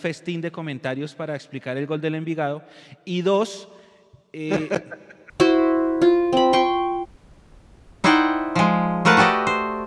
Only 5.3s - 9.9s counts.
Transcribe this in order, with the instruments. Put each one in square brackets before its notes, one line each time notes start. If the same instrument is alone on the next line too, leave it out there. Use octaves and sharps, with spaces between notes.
[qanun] E4 F#4 C5
F4
C4 B5
G5 C6 C#6
[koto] D#4 E4 C5 D5 F#5 G5
F3 G#3
F3 A3 A#4 B4 F#5 A5
F#4 G4 A4 D5 D#5
C5